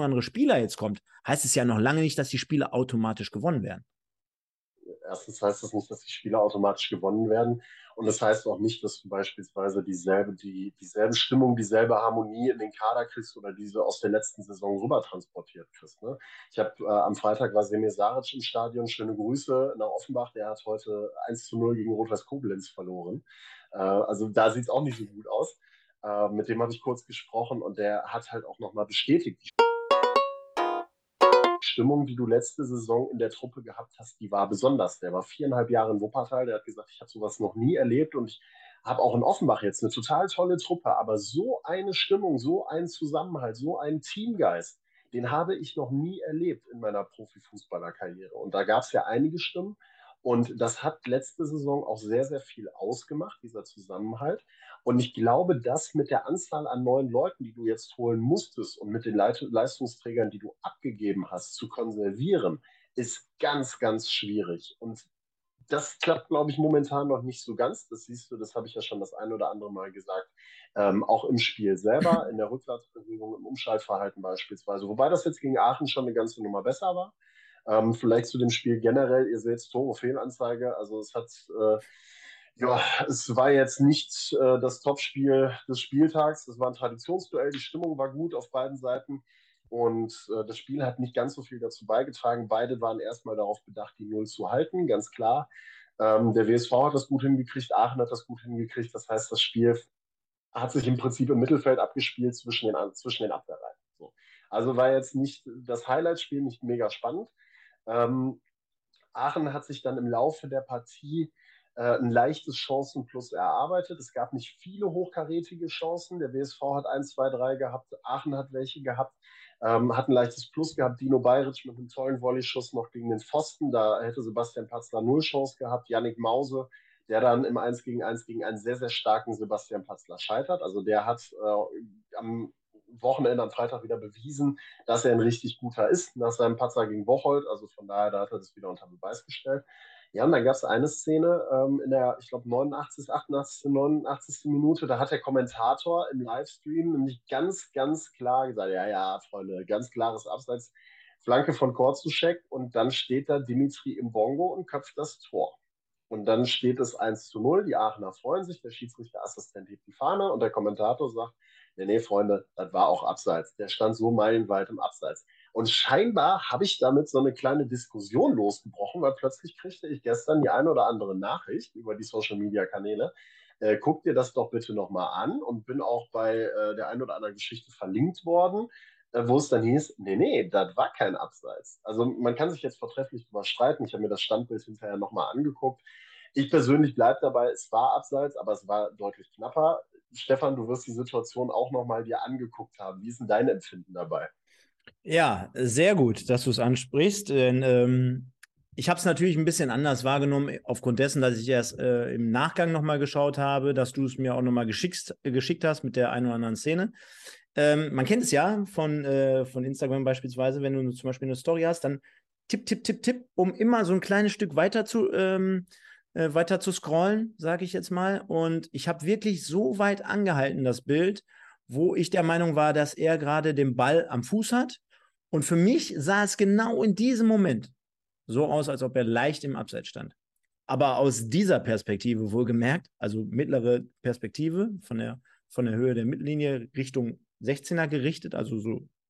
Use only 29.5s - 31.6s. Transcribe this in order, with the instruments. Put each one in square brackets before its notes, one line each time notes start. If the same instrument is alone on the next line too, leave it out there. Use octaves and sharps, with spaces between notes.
[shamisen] A#4
[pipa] F#3 B3 F#4 [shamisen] C#5
[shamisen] B4
C#5
[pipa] D#3 G#3 B3 F4
[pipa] F#3 B3 F#4 A#4 [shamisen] C#5
[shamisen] B4
F4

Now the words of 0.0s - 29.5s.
oder andere Spieler jetzt kommt, heißt es ja noch lange nicht, dass die Spiele automatisch gewonnen werden erstens heißt das nicht, dass die Spiele automatisch gewonnen werden. Und das heißt auch nicht, dass du beispielsweise dieselbe, die, dieselbe Stimmung, dieselbe Harmonie in den Kader kriegst oder diese aus der letzten Saison rüber transportiert kriegst. Ne? Ich habe äh, am Freitag war Semir Saric im Stadion. Schöne Grüße nach Offenbach. Der hat heute 1 zu 0 gegen Rot-Weiß Koblenz verloren. Äh, also da sieht es auch nicht so gut aus. Äh, mit dem habe ich kurz gesprochen und der hat halt auch nochmal bestätigt, die